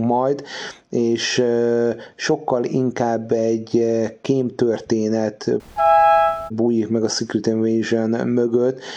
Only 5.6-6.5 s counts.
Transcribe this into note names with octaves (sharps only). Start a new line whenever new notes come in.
E5 G#5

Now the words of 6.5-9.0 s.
bújik meg a Secret Invasion mögött,